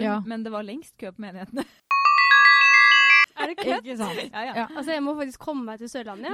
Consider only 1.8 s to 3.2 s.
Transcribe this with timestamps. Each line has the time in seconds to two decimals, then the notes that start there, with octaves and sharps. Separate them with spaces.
1.91 C#6
2.05 D6
2.18 B6
2.31 G#6
2.45 B6
2.61 E7
2.74 C7
2.92 F#7
3.10 D7